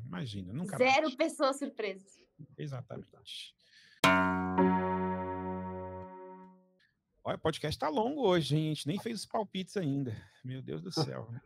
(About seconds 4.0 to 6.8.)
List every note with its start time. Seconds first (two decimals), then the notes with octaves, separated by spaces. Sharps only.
4.04 F#2
4.58 F#3 C#4